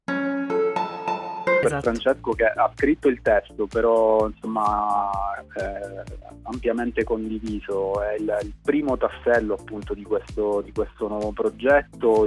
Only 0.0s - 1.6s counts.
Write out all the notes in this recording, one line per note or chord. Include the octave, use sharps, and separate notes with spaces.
C#4
A4
A5
A5
C5